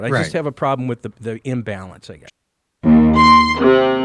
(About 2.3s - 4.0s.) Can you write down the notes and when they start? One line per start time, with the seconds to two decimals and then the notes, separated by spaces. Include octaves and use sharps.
2.85 D#2
3.16 C6
3.59 C3